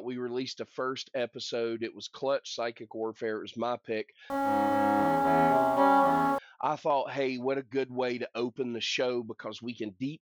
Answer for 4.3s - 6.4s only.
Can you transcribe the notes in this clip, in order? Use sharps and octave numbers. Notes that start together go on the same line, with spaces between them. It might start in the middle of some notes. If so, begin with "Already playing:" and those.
Already playing: C#4
G#2
G#2
E2
E2
C3
G3 C#4
E2 C#4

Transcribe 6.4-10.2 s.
I thought, hey, what a good way to open the show because we can deep